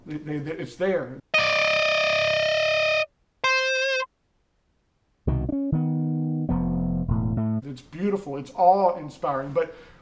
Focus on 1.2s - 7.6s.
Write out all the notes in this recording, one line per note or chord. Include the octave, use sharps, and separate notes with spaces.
D5 D#5
C5
C2 B2 D#3
C#4 D4
D#3 B3
F1 F3 B3
E1 A2
A2 A3